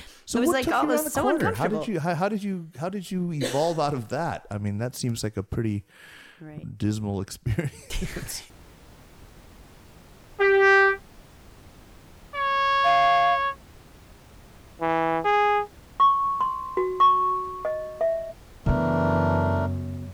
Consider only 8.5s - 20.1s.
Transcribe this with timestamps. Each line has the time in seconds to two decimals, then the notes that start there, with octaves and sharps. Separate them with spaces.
10.39 G4
12.35 C#5
12.84 F5
14.81 E3
15.25 G#4
16.00 C#6
16.41 C6
16.77 F#4
17.00 C#6
17.65 D#5
18.01 E5
18.66 F#2 C#3 E3 A3 B3 D4 A#4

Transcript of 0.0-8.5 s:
So it was what like took all you this so corner? How did you how, how did you how did you evolve out of that? I mean, that seems like a pretty Right. dismal experience.